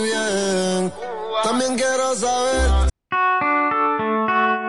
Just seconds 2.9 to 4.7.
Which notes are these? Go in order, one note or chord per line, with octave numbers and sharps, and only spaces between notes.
F#4
D4
A4
A3
F#4